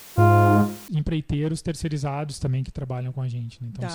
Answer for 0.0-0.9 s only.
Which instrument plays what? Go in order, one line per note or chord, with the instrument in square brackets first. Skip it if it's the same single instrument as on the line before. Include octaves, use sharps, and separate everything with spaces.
[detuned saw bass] G#2 [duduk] F4